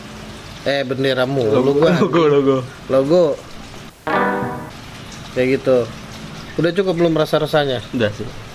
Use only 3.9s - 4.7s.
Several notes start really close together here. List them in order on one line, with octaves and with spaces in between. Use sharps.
D#3 C#4 G3 B3